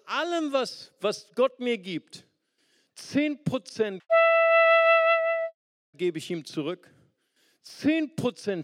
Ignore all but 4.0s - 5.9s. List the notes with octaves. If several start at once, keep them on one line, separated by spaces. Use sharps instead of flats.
E5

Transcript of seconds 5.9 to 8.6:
gebe ich ihm zurück, 10%